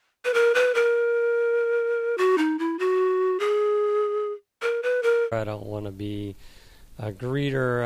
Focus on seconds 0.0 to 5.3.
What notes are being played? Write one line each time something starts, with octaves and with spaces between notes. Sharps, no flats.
B4
A#4
B4
A#4
F#4
D#4
E4
F#4
G#4
A#4
B4
A#4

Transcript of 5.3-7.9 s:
I don't want to be a greeter.